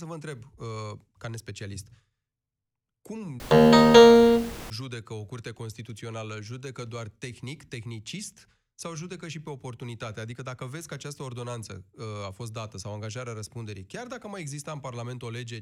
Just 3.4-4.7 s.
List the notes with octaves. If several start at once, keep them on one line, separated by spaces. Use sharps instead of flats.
D#2
D#4
A#3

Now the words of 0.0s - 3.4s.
să vă întreb, uh, ca nespecialist, cum